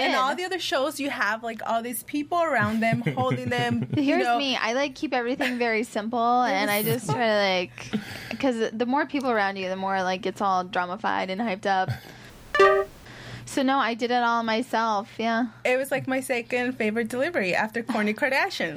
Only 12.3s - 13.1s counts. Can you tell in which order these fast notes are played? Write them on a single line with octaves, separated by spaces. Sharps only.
D5 G4 D#5